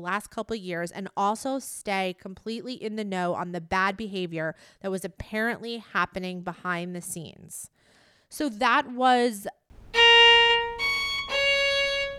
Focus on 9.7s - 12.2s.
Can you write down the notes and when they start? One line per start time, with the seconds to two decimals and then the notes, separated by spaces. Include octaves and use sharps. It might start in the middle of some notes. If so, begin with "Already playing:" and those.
9.94 A#4
10.79 C#6
11.29 C#5